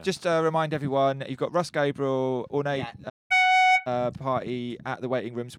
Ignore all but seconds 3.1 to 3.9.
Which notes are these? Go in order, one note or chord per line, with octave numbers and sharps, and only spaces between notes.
F#5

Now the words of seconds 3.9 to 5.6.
uh, party at the waiting rooms.